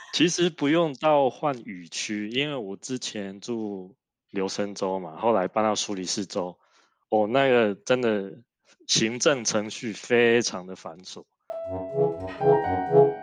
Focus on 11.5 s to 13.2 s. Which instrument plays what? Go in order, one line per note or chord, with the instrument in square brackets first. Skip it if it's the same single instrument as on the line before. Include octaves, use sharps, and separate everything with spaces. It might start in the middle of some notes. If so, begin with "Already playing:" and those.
Already playing: [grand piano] E5
[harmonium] F#2
C#3 E3
F#2
[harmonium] C#3 E3 [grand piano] G5
[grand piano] A#5
[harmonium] F#2 [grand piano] F#5
[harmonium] C#3 E3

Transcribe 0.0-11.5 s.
其实不用到换语区，因为我之前住留声州嘛，后来搬到苏黎世州，哦，那个真的行政程序非常的繁琐，